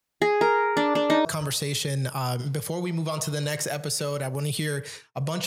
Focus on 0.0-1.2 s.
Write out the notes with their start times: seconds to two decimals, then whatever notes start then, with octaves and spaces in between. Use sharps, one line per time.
0.22 G#4
0.41 A#4
0.77 D4
0.95 D4
1.10 D#4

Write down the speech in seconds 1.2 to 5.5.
conversation. Um, before we move on to the next episode, I want to hear a bunch